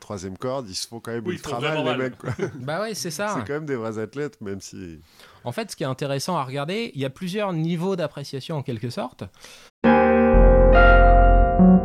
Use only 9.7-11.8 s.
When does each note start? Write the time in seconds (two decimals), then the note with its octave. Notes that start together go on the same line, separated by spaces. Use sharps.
9.84 D#2 C5 G#5
10.33 F1
10.73 D#5 F5 F6
11.59 F#3